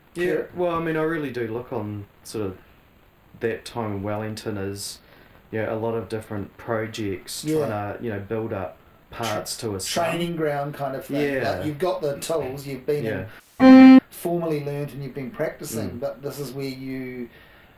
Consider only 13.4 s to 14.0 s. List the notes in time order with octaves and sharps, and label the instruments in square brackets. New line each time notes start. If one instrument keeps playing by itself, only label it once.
[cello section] C4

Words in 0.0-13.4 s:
Yeah. yeah. Well, I mean, I really do look on sort of that time in Wellington as you know a lot of different projects Yeah. trying to you know build up parts to a sum. training ground kind of thing. Yeah. Like you've got the tools, you've been Yeah.